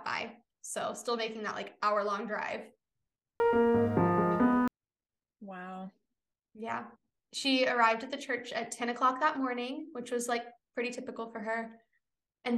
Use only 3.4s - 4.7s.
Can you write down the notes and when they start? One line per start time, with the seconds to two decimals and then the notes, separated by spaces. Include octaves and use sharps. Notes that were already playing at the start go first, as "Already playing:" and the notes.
Already playing: A#4
3.53 A#3
3.74 G#2
3.97 F3
4.17 G#3
4.40 B3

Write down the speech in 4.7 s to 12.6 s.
Wow. Yeah. She arrived at the church at 10 o'clock that morning, which was like pretty typical for her. And